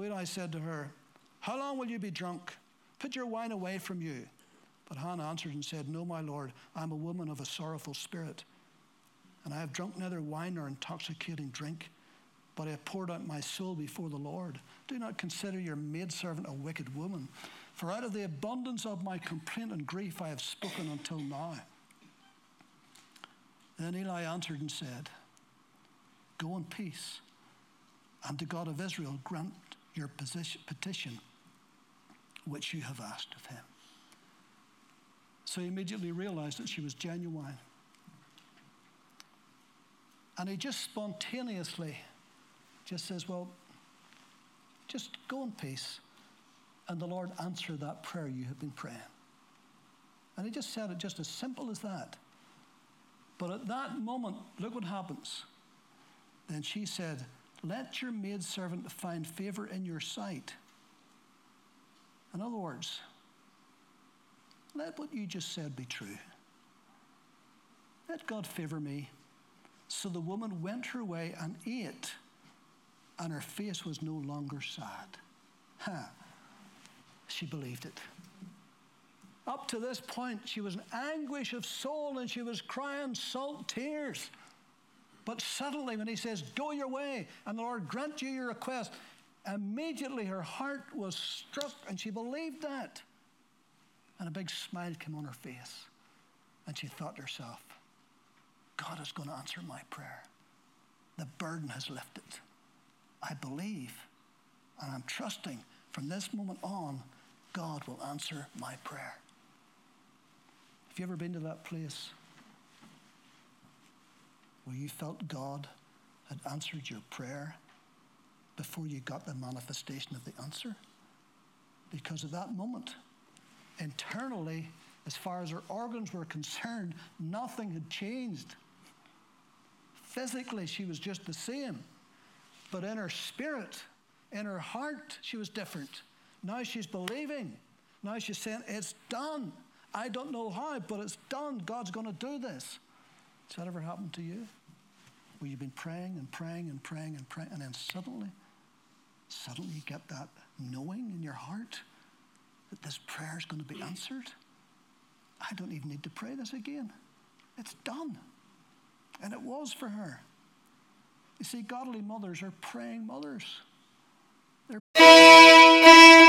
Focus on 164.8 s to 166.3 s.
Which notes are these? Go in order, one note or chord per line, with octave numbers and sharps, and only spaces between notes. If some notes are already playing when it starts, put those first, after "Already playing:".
E4 B4
E4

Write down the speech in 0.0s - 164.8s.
Eli said to her, How long will you be drunk? Put your wine away from you. But Hannah answered and said, No, my Lord, I'm a woman of a sorrowful spirit. And I have drunk neither wine nor intoxicating drink, but I have poured out my soul before the Lord. Do not consider your maidservant a wicked woman, for out of the abundance of my complaint and grief I have spoken until now. Then Eli answered and said, Go in peace, and the God of Israel grant your petition which you have asked of him. So he immediately realized that she was genuine. And he just spontaneously just says, Well, just go in peace, and the Lord answer that prayer you have been praying. And he just said it just as simple as that. But at that moment, look what happens. Then she said, Let your maidservant find favor in your sight. In other words, let what you just said be true. Let God favor me. So the woman went her way and ate, and her face was no longer sad. Huh. She believed it. Up to this point, she was in anguish of soul and she was crying salt tears. But suddenly, when he says, Go your way, and the Lord grant you your request, immediately her heart was struck and she believed that. And a big smile came on her face. And she thought to herself, God is going to answer my prayer. The burden has lifted. I believe and I'm trusting from this moment on, God will answer my prayer. Have you ever been to that place where you felt God had answered your prayer before you got the manifestation of the answer? Because at that moment, internally, as far as her organs were concerned, nothing had changed. Physically, she was just the same. But in her spirit, in her heart, she was different. Now she's believing. Now she's saying, It's done. I don't know how, but it's done. God's going to do this. Has that ever happened to you? Where you've been praying and praying and praying and praying, and then suddenly, suddenly you get that knowing in your heart that this prayer is going to be answered. I don't even need to pray this again. It's done. And it was for her. You see, godly mothers are praying mothers. They're